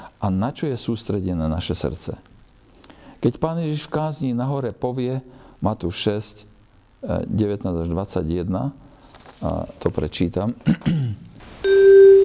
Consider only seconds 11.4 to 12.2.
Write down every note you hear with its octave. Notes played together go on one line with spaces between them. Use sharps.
G4